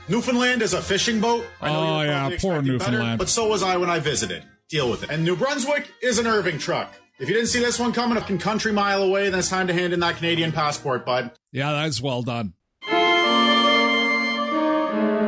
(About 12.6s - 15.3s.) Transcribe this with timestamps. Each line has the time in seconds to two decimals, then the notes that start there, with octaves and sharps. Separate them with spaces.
12.88 F4 A4 C6
13.23 A#3 C#4 D5
14.00 D5
14.52 D#4 C#5
14.91 G#3 A3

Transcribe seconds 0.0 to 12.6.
Newfoundland is a fishing boat. I know oh yeah, poor Newfoundland. Better, but so was I when I visited. Deal with it. And New Brunswick is an Irving truck. If you didn't see this one coming up a country mile away, then it's time to hand in that Canadian passport, bud. Yeah, that's well done.